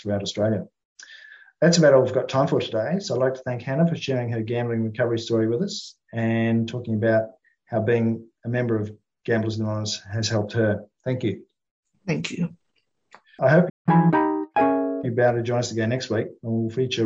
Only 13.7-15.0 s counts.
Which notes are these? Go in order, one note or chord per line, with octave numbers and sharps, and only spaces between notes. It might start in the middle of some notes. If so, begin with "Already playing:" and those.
E3 F3 D#4 G#4 G#5 B5
D#4 G4 A#5 B5
C#4 G#4 A#4 E5 G#5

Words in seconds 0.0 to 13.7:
throughout Australia. That's about all we've got time for today. So I'd like to thank Hannah for sharing her gambling recovery story with us and talking about how being a member of Gamblers Anonymous has helped her. Thank you. Thank you. I hope